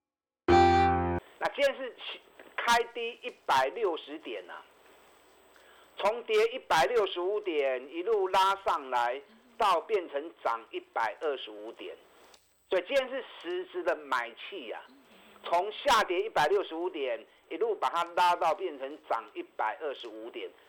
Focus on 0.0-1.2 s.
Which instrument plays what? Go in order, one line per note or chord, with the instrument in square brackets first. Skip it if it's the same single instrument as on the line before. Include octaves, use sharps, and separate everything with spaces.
[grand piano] F2 F3 [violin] G4